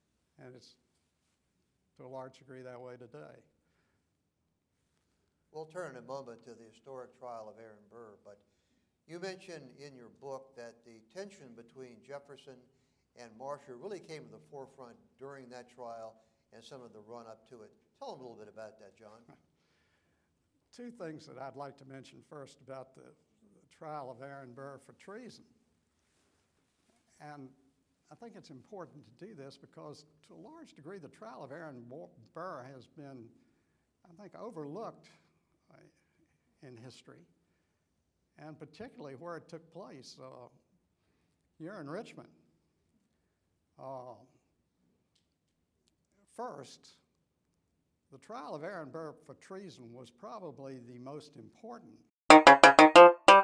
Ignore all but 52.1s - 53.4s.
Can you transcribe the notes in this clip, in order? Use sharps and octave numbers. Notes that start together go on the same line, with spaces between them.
D#3
C#3
C#3
D#3
F3
G3